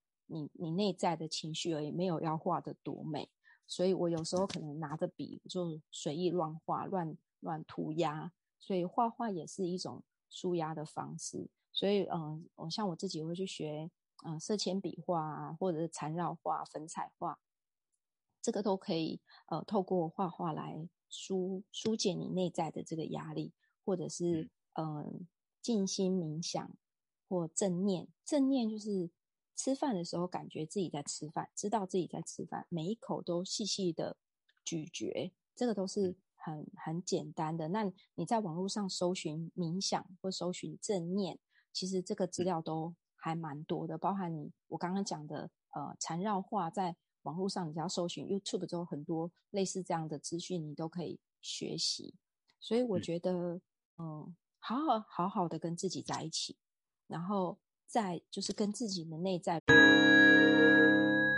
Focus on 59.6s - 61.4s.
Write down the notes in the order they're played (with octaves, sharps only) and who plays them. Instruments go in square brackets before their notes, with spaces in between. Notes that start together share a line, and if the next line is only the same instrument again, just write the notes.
[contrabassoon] G#2 [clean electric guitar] C#3 [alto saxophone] A#4 [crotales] G#6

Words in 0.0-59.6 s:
你你内在的情绪而已，没有要画的多美。所以我有时候可能拿着笔就随意乱画，乱乱涂鸦。所以画画也是一种舒压的方式。所以嗯，我像我自己会去学嗯色铅笔画啊，或者是缠绕画、粉彩画，这个都可以呃透过画画来疏疏解你内在的这个压力。或者是嗯，静心冥想或正念。正念就是吃饭的时候，感觉自己在吃饭，知道自己在吃饭，每一口都细细的咀嚼，这个都是很很简单的。那你在网络上搜寻冥想或搜寻正念，其实这个资料都还蛮多的，包含你我刚刚讲的呃缠绕画，在网络上你只要搜寻 YouTube 之后，很多类似这样的资讯，你都可以学习。所以我觉得。嗯，好好好好的跟自己在一起，然后再就是跟自己的内在。